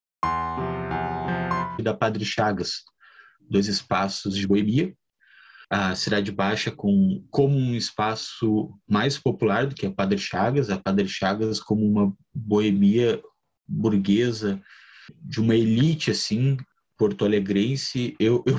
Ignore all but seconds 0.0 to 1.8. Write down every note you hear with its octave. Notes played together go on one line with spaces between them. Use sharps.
E2 C6
C3 F3
E2
C3 F3
C6
B5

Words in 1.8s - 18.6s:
e da Padre Chagas, dois espaços de boemia, a Cidade Baixa com, como um espaço mais popular do que a Padre Chagas, a Padre Chagas como uma boemia burguesa, de uma elite, assim, porto-alegrense. Eu, eu,